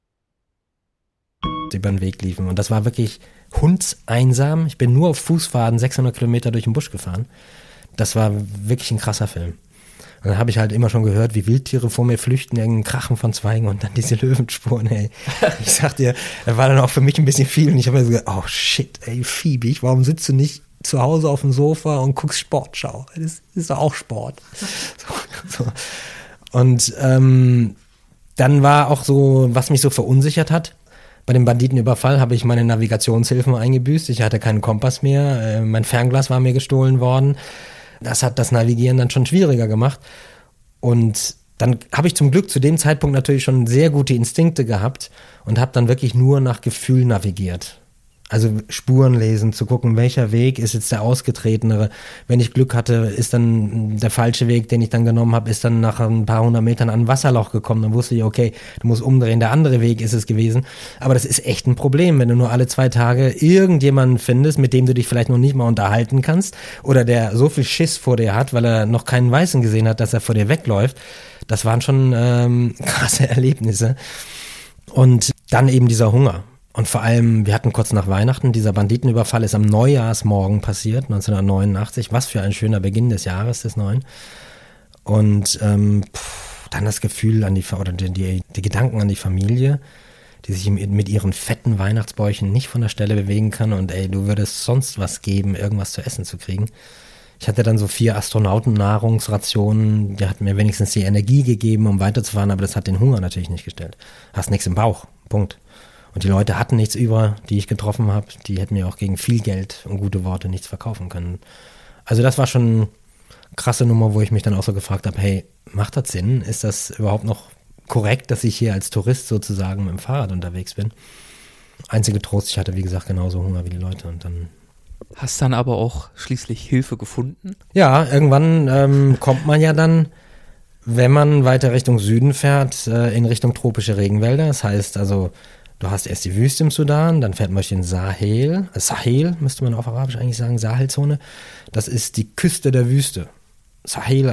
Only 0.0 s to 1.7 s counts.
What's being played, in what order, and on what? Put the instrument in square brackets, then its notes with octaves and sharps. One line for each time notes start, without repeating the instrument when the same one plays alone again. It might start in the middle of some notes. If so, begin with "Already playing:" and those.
[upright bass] E3 D#4 [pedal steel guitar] C#6